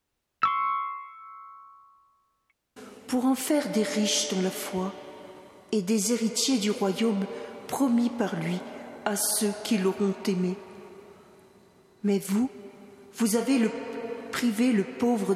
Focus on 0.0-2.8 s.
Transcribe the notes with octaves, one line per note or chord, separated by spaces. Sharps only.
C6 C#6 E6